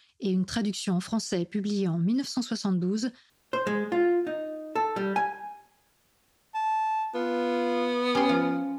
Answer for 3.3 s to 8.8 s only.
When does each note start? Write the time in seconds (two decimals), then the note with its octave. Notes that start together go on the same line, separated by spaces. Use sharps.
3.53 C5
3.67 G#3
3.92 F4
4.27 D#4
4.75 A4
4.96 G3
5.16 G#5
6.54 A5
7.14 B3 F4
8.15 C#4 G4 C6
8.29 F3 F4